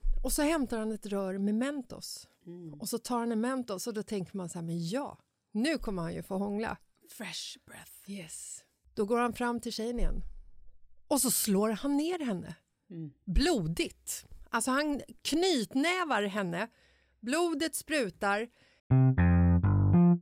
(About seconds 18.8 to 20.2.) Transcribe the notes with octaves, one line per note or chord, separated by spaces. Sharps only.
C3
F2
G1
F3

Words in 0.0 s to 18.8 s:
och så hämtar han ett rör med Mentos. Och så tar han en Mentos och då tänker man så här, men ja, nu kommer han ju få hångla. Fresh breath. Yes. Då går han fram till tjejen igen och så slår han ner henne. Blodigt. Alltså han knytnävar henne, blodet sprutar,